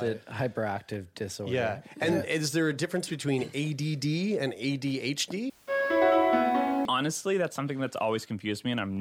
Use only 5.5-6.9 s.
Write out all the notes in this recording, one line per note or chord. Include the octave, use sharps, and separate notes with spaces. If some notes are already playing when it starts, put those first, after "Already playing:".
C#5
E4
F#4
E4
B3
C#4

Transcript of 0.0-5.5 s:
deficit it. hyperactive disorder. Yeah, and is there a difference between ADD and ADHD?